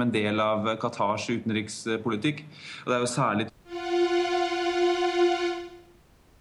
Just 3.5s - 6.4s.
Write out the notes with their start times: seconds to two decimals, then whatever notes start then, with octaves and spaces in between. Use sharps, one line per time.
3.63 F4 F#5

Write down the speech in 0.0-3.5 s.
en del av Qatars utenrikspolitikk. Og Det er jo særlig